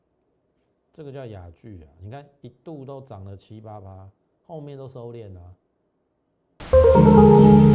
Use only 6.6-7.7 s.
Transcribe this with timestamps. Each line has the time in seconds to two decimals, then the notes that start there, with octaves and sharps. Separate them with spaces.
6.73 D#2 C5
6.84 A#4
6.95 D3 F3 G#3 A#4
7.06 A4
7.17 D#2 G#4
7.39 D3 F3 G#3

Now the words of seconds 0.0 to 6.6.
这个叫雅聚啊，你看一度都涨了七八八，后面都收敛了，